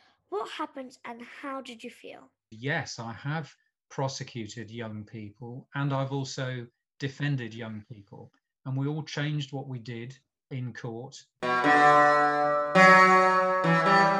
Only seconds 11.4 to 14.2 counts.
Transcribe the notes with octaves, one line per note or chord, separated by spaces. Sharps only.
B2
D3
F#3
E3
G3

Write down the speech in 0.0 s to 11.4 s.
What happened and how did you feel? Yes, I have prosecuted young people and I've also defended young people. And we all changed what we did in court